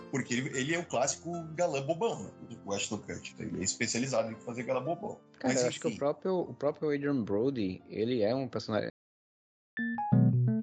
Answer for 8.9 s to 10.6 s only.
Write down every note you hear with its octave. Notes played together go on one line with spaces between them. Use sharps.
A#3 A6
G#5
B2 D#3 F#3 G#3 B3
B2
A3